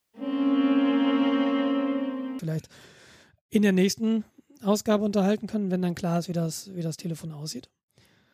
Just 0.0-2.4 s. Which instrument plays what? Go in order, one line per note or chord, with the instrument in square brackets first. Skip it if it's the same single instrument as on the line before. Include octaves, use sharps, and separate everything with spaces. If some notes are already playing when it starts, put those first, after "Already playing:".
[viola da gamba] A#3 C4 [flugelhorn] C#4